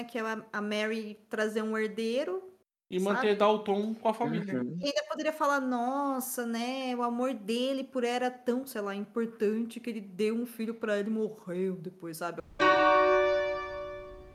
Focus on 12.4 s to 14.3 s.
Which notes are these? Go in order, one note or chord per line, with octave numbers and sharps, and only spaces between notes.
D#4 F#4 D5 A#5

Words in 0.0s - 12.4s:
Que é a Mary trazer um herdeiro. E Sabe? manter Dalton com a família. Uhum. E ainda poderia falar, nossa, né? O amor dele por ela era tão, sei lá, importante que ele deu um filho pra ele e morreu depois, sabe?